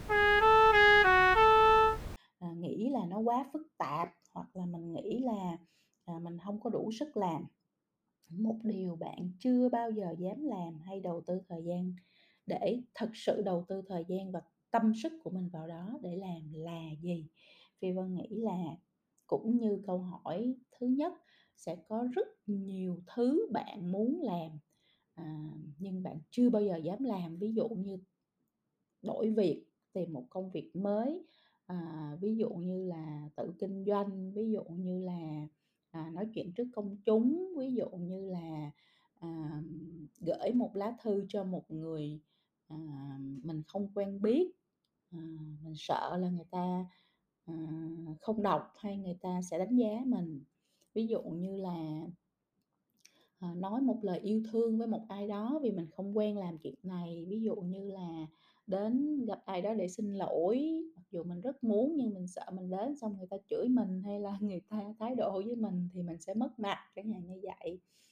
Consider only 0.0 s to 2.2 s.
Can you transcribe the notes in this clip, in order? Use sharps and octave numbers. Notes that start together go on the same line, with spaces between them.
G#4
A4
G#4
F#4
A4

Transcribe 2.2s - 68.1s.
à, nghĩ là nó quá phức tạp, hoặc là mình nghĩ là, à, mình không có đủ sức làm. Một điều bạn chưa bao giờ dám làm hay đầu tư thời gian để thật sự đầu tư thời gian và tâm sức của mình vào đó để làm là gì? Phi Vân nghĩ là cũng như câu hỏi thứ nhất, sẽ có rất nhiều thứ bạn muốn làm, à, nhưng bạn chưa bao giờ dám làm. Ví dụ như đổi việc, tìm một công việc mới, à, ví dụ như là tự kinh doanh, ví dụ như là, à, nói chuyện trước công chúng, ví dụ như là, à, gửi một lá thư cho một người, à, mình không quen biết, à, mình sợ là người ta, à, không đọc hay người ta sẽ đánh giá mình. Ví dụ như là à, nói một lời yêu thương với một ai đó vì mình không quen làm chuyện này, ví dụ như là đến gặp ai đó để xin lỗi, mặc dù mình rất muốn nhưng mình sợ mình đến xong người ta chửi mình hay là người ta thái độ với mình thì mình sẽ mất mặt, chẳng hạn như vậy.